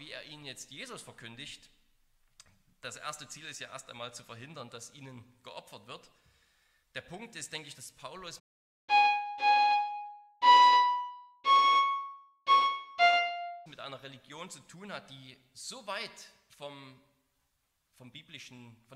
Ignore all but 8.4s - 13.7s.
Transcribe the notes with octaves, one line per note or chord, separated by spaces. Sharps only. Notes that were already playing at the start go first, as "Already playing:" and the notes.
G#5
G#5
B5
C#6
C#6
F5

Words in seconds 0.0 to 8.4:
wie er ihnen jetzt Jesus verkündigt. Das erste Ziel ist ja erst einmal zu verhindern, dass ihnen geopfert wird. Der Punkt ist, denke ich, dass Paulus